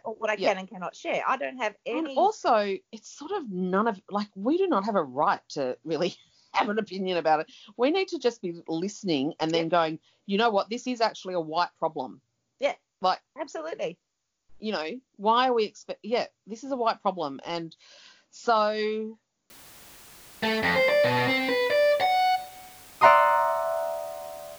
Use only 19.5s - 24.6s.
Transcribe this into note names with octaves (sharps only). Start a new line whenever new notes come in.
A3
F2
C5
D5
B2
C4
B4
D5
F#5
D5 E5 F#5 A#5 C6 D#6